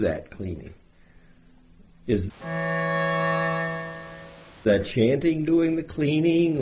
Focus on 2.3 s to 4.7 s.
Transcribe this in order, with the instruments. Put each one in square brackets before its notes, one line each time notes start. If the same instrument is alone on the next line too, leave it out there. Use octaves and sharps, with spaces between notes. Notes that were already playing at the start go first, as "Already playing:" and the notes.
[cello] E3 C#5